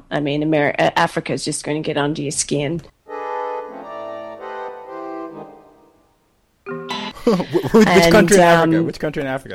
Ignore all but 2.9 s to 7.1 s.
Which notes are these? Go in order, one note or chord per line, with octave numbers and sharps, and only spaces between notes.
D4 G#4 A4 B4 D#5
F3 A3 C4 C#4
A2 A3 D5 A#5
G4 A4 B4 C5 D#5 F#5
E3 G4 C5
D3 D#3 G#3 D#4
E3 B3 G4
G#3 A4 B5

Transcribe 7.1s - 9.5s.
Which And, country in um, Africa? Which country in Africa?